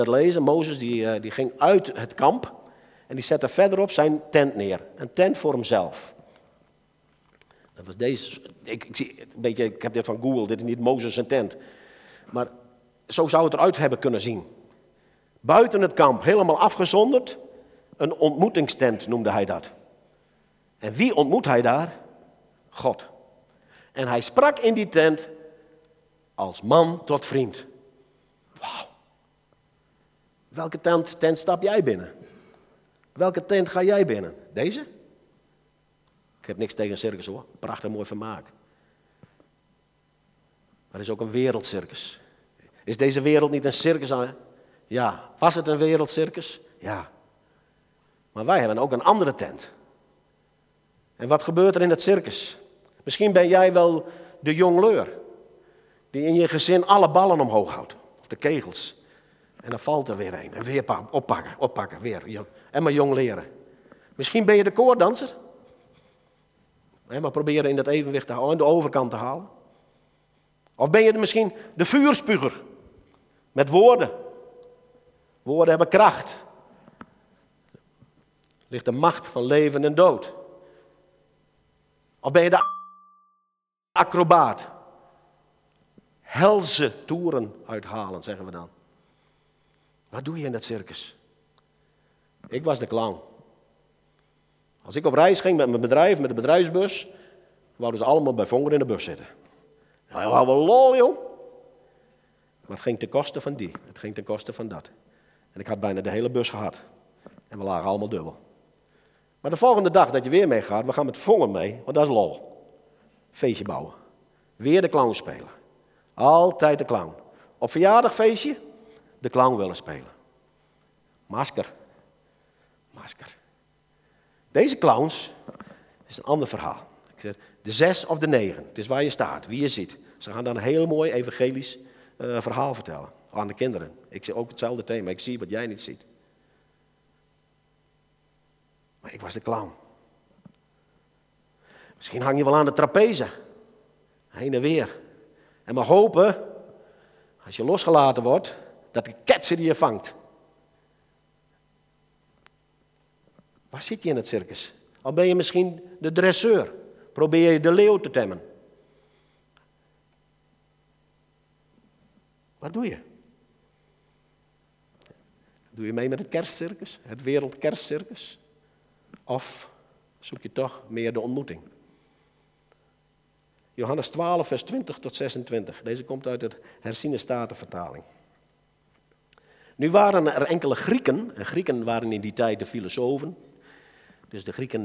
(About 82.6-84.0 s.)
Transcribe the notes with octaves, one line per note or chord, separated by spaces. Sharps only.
D6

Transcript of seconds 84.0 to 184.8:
acrobaat? Helse toeren uithalen, zeggen we dan. Wat doe je in dat circus? Ik was de clown. Als ik op reis ging met mijn bedrijf, met de bedrijfsbus, wouden ze allemaal bij Vonger in de bus zitten. Ja, we wel lol, joh. Maar het ging ten koste van die, het ging ten koste van dat. En ik had bijna de hele bus gehad. En we lagen allemaal dubbel. Maar de volgende dag dat je weer meegaat, we gaan met Vonger mee, want dat is lol. Feestje bouwen. Weer de clown spelen. Altijd de clown. Op verjaardagfeestje, de clown willen spelen. Masker. Masker. Deze clowns is een ander verhaal. Ik zeg, de zes of de negen. Het is waar je staat, wie je ziet. Ze gaan dan een heel mooi evangelisch uh, verhaal vertellen aan de kinderen. Ik zie ook hetzelfde thema. Ik zie wat jij niet ziet. Maar ik was de clown. Misschien hang je wel aan de trapeze. Heen en weer. En maar hopen, als je losgelaten wordt, dat de ketsen die je vangt. Waar zit je in het circus? Al ben je misschien de dresseur. Probeer je de leeuw te temmen. Wat doe je? Doe je mee met het kerstcircus, het wereldkerstcircus? Of zoek je toch meer de ontmoeting? Johannes 12, vers 20 tot 26. Deze komt uit de herziene statenvertaling. Nu waren er enkele Grieken, en Grieken waren in die tijd de filosofen. Dus de Grieken